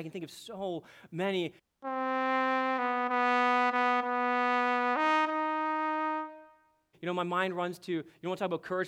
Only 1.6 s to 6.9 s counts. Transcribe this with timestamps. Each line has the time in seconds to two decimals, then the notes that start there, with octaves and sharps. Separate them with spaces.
1.85 C4
2.78 B3
3.09 B3
3.72 B3
4.02 B3
4.96 D#4
5.28 D#4